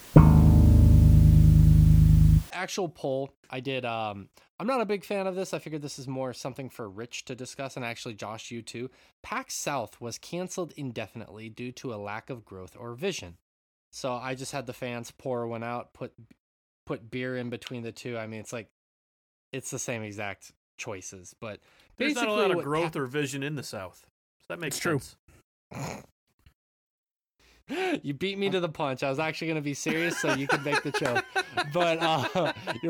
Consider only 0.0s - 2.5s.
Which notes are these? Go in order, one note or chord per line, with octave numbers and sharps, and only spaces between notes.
G#1 D#2 D3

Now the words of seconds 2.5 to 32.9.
actual poll I did. Um, I'm not a big fan of this. I figured this is more something for Rich to discuss, and actually, Josh, you too. PAX South was canceled indefinitely due to a lack of growth or vision. So I just had the fans pour one out, put put beer in between the two. I mean, it's like it's the same exact choices, but There's not a lot of growth hap- or vision in the South. So that makes It's true. you beat me to the punch. I was actually going to be serious so you could make the joke. But uh, you